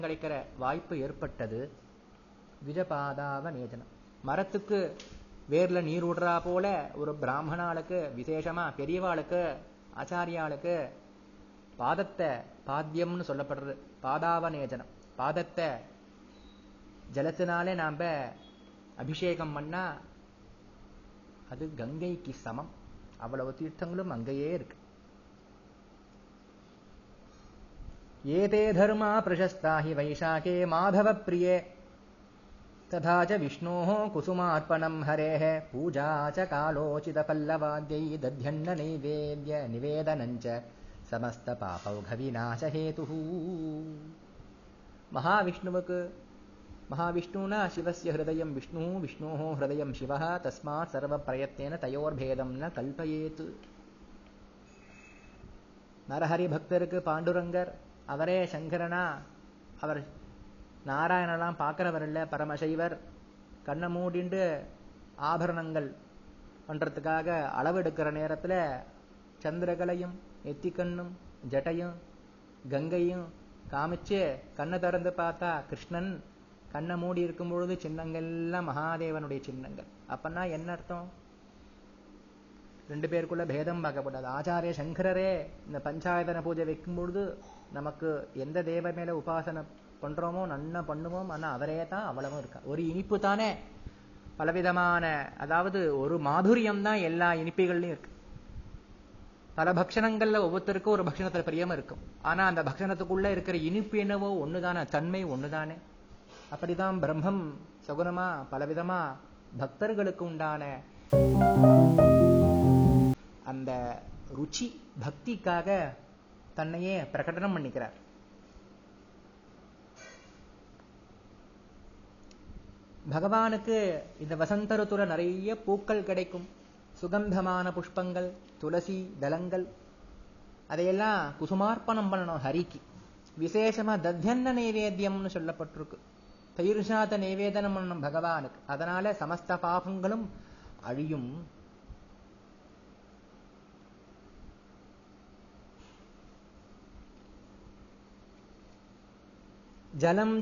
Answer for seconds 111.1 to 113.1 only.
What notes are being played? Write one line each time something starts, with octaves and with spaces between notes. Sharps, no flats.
C2 C#5
G3
F5
C3
D#5
E5
E3
F1 D#5
F3
F2
C3
B1